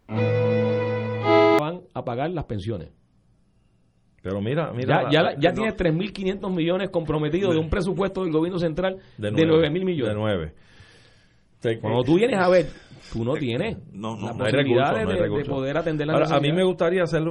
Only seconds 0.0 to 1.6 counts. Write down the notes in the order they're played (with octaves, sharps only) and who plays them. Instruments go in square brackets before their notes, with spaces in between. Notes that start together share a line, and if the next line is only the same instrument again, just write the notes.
[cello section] A2 D#3 B4
[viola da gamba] E4 G#4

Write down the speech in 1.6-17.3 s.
van a pagar las pensiones. Pero mira, mira. Ya, ya, ya tienes 3.500 millones comprometidos de, un presupuesto del gobierno central de, nueve, mil millones. De 9. Cuando tú vienes a ver, tú no tienes la posibilidad de, poder atender la Ahora, A mí me gustaría hacerle